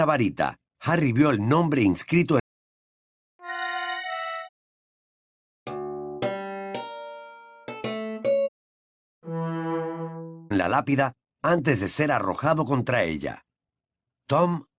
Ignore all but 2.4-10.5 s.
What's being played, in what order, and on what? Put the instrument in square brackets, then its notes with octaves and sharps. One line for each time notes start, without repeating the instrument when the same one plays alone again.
[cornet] F4 [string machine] F#5 A#6
[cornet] E5
[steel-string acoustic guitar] D2
G3
A#4
A4
A3
C#5
[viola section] E3